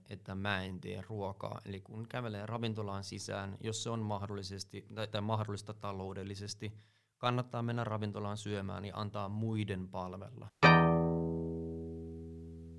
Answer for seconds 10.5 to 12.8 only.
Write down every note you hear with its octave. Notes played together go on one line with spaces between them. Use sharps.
E2 D5 D#5 G5 A#5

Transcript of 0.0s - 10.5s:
että mä en tee ruokaa. Eli kun kävelee ravintolaan sisään, jos se on mahdollisesti tai, tai mahdollista taloudellisesti– kannattaa mennä ravintolaan syömään, niin antaa muiden palvella.